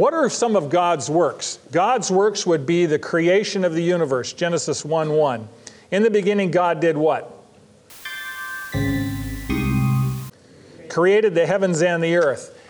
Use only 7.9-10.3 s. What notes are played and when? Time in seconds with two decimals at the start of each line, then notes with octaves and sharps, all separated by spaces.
8.05 C6 D6 G6 A6
8.72 G#1 C#3 C4 C5 A6 B6
9.49 C2 G#2 G4 C6 C#6 D#6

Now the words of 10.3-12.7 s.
Created the heavens and the earth.